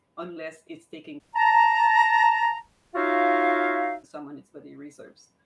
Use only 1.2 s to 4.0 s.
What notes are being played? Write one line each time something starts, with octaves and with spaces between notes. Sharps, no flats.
A5 A#5
D#4 F4 F#4 C#5 E5 F5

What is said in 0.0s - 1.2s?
unless it's taking